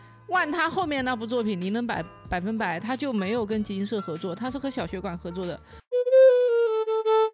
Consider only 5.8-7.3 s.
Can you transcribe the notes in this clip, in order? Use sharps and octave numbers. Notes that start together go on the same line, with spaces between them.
B4
B4
C5
B4
A#4
A4
A4
A4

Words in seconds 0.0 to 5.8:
万他后面那部作品《灵能百百分百》，他就没有跟集英社合作，他是和小学馆合作的。